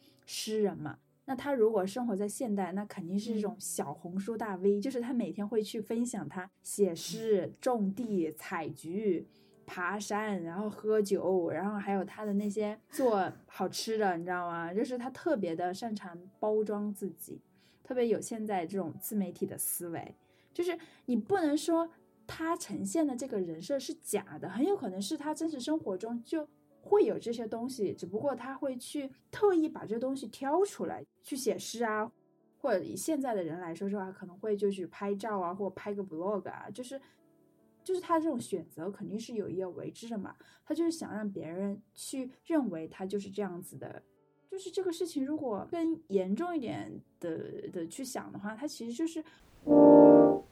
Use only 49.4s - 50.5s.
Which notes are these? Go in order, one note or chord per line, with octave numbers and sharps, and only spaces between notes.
F2 D#3 A#3 D4 G4